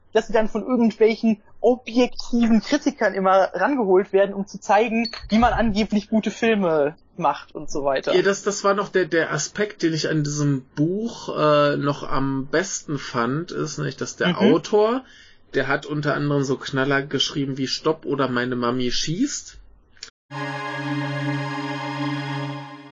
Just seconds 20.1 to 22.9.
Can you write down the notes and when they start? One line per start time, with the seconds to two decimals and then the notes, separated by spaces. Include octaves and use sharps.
20.29 C#3 D4 G#5 A#5 C6 G#6